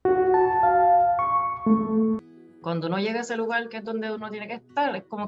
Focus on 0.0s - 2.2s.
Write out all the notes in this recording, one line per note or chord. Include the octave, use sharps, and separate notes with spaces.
F#4
A5
F5
C#6
A3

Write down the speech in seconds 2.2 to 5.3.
Cuando uno llega a ese lugar que es donde uno tiene que estar, es como